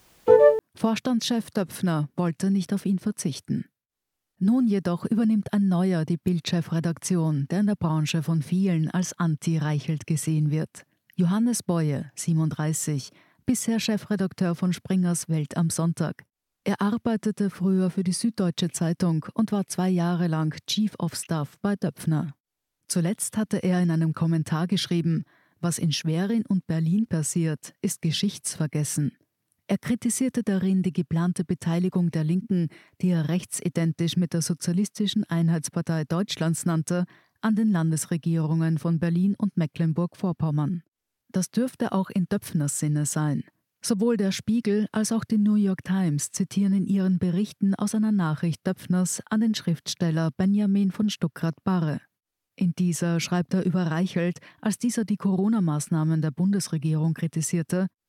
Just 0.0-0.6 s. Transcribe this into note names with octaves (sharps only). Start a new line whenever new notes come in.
A4 B4
D5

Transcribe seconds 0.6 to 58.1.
Vorstandschef Döpfner wollte nicht auf ihn verzichten. Nun jedoch übernimmt ein neuer die Bildchefredaktion, der in der Branche von vielen als anti-Reichelt gesehen wird. Johannes Boye, 37, bisher Chefredakteur von Springers Welt am Sonntag. Er arbeitete früher für die Süddeutsche Zeitung und war zwei Jahre lang Chief of Staff bei Döpfner. Zuletzt hatte er in einem Kommentar geschrieben, was in Schwerin und Berlin passiert, ist geschichtsvergessen. Er kritisierte darin die geplante Beteiligung der Linken, die er rechtsidentisch mit der Sozialistischen Einheitspartei Deutschlands nannte, an den Landesregierungen von Berlin und Mecklenburg-Vorpommern. Das dürfte auch in Döpfners Sinne sein. Sowohl der Spiegel als auch die New York Times zitieren in ihren Berichten aus einer Nachricht Döpfners an den Schriftsteller Benjamin von Stuckrad-Barre. In dieser schreibt er über Reichelt, als dieser die Corona-Maßnahmen der Bundesregierung kritisierte,